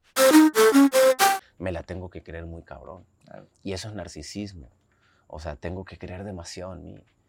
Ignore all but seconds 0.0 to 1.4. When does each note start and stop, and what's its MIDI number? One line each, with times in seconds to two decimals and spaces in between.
0.18 0.30 72
0.32 0.47 63
0.55 0.72 69
0.73 0.86 61
0.93 1.11 72
1.20 1.34 79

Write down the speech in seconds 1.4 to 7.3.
me la tengo que creer muy cabrón. Claro. Y eso es narcisismo. O sea, tengo que creer demasiado en mí.